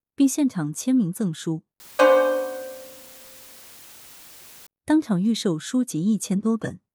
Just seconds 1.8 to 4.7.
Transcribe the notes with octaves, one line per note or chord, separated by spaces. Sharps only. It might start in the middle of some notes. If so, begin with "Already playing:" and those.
B3 C#4 D4 C5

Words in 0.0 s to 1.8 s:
并现场签名赠书，